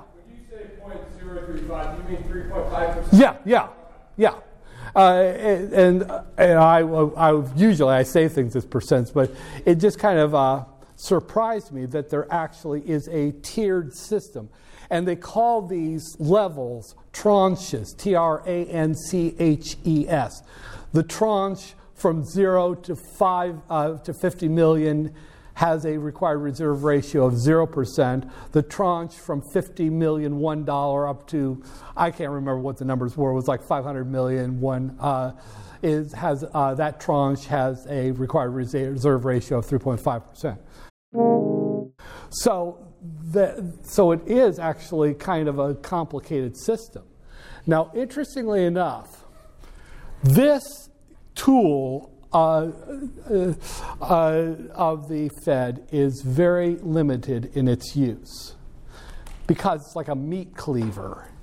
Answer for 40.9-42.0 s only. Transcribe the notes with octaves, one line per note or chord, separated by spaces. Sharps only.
C3 D#3 G#3 A#3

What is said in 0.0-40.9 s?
When you say 0.035, you mean 3.5%? Yeah, yeah, yeah. Uh, and, and, and I, I, usually I say things as percents, but it just kind of uh, surprised me that there actually is a tiered system. And they call these levels tranches, T R A N C H E S. The tranche from zero to five uh, to 50 million has a required reserve ratio of 0%. The tranche from 50 million one dollar up to I can't remember what the numbers were. It was like 500 million one. Uh, is has uh, that tranche has a required reserve ratio of 3.5%.